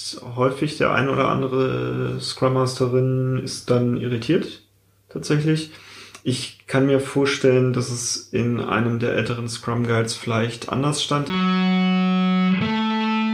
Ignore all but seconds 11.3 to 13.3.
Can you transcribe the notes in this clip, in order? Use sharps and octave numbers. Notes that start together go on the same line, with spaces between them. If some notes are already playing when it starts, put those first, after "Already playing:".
Already playing: F#3
A3